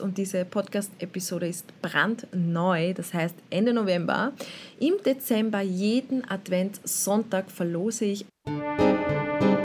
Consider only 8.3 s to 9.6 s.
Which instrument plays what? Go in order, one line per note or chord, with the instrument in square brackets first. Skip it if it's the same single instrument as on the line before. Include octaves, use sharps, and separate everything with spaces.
[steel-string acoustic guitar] D3 [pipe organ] D4
[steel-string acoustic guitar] G3 C4 D#4 G#4
D3
G3 C4 D#4 G#4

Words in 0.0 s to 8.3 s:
und diese Podcast-Episode ist brandneu, das heißt Ende November, im Dezember jeden Adventssonntag verlose ich